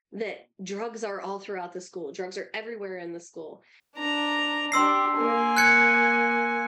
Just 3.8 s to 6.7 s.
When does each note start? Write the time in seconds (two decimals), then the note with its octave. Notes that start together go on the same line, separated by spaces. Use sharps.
3.96 D4 A#5
4.72 D4 G4 C6 E6 C7
5.17 A#3 G#5
5.57 F#6 G#6 C#7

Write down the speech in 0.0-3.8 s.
that drugs are all throughout the school, drugs are everywhere in the school.